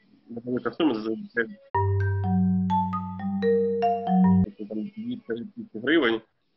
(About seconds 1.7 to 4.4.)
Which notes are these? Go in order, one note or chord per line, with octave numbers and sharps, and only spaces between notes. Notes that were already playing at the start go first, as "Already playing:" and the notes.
G2
G6
F#3
A5
D#6
G3
A#4
F5
F#3
G2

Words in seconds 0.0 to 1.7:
невелика сума, зазвичай